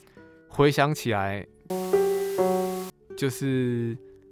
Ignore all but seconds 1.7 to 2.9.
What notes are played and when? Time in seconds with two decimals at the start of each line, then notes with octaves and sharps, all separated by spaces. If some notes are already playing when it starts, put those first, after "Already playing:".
Already playing: F#3
1.93 G4
2.38 F#3